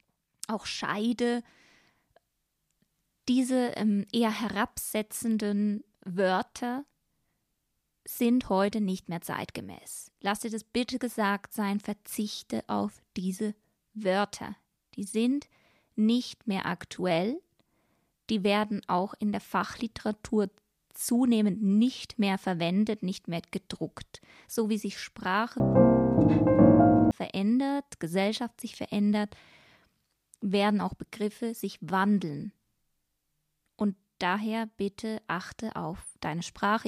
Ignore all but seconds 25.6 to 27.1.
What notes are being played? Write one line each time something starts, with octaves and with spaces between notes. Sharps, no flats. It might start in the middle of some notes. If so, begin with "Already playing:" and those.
Already playing: C2 C3 G3 A#3 C#5
C2 C3 G3 A#3 C5
A#1 G#2 E3 A#3
C5
A#1 G#2 E3 A#3 C#5
F5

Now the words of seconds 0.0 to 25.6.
auch Scheide, diese ähm, eher herabsetzenden Wörter sind heute nicht mehr zeitgemäß. Lass dir das bitte gesagt sein, verzichte auf diese Wörter. Die sind nicht mehr aktuell. Die werden auch in der Fachliteratur zunehmend nicht mehr verwendet, nicht mehr gedruckt. So wie sich Sprache